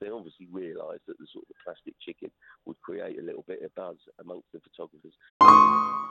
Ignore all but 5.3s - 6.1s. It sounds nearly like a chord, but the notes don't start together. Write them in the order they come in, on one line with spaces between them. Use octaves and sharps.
C6 D#6 C#6